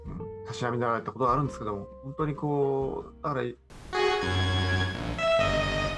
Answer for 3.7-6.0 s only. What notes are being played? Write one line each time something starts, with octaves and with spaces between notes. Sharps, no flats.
F#4 G#4
F#2 G#6
A#1
E5
G1 D#5